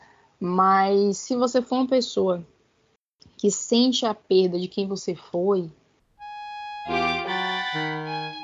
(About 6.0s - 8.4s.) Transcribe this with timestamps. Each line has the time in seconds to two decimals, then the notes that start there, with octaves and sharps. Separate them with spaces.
6.20 G#5
6.87 E2 F4 G4 D6
7.27 F#3 F#5 G5 B5 A6
7.75 D#3
8.06 G#5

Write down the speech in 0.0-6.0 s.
mas se você for uma pessoa que sente a perda de quem você foi